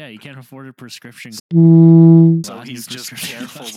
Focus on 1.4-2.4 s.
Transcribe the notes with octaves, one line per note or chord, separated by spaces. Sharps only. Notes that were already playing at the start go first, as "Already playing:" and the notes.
E3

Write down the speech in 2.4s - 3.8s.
So he's just careful glasses.